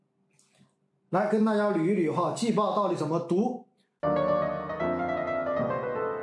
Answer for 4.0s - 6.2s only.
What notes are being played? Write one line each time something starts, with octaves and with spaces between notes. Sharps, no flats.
D#2 D3 F#3 D5
C#5
D5
D#5
D#5
F2 D3 F3 E5
F5
E5
D#5
E5
D5
C#2 B2 G3 D#5
C5
B4
A4